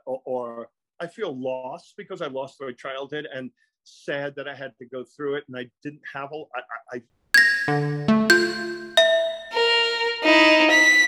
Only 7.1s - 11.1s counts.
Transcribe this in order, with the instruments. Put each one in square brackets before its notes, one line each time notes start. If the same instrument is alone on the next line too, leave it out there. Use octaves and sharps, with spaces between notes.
[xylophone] G#6 A#6
[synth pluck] D3
A3
[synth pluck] F4 [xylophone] G6
[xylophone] E5
[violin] A#4
D#4 E4
B6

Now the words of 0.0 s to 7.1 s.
or, or, I feel lost because I lost my childhood. And sad that I had to go through it, and I didn't have a. I, I,